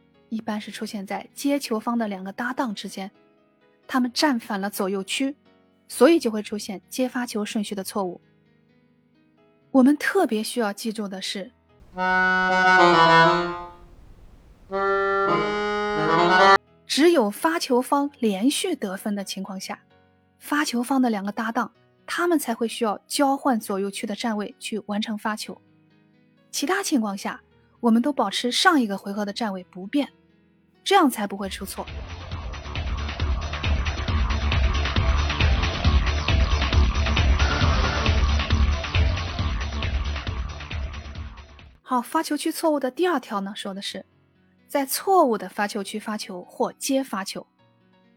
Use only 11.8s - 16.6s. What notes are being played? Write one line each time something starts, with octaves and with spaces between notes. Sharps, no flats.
F#3
F#3
F#3
F3
E3
E3
F3
G3
D#3 F3 G#3
D#3
E3
F3
F#3
G3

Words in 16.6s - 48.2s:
只有发球方连续得分的情况下，发球方的两个搭档，他们才会需要交换左右区的站位去完成发球。其他情况下，我们都保持上一个回合的站位不变，这样才不会出错。好，发球区错误的第二条呢，说的是。在错误的发球区发球或接发球，